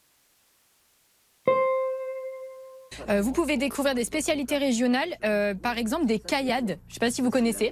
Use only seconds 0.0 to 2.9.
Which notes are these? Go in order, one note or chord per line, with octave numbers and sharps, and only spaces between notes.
C5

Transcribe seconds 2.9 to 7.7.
Euh, vous pouvez découvrir des spécialités régionales, euh, par exemple des caillades. Je ne sais pas si vous connaissez.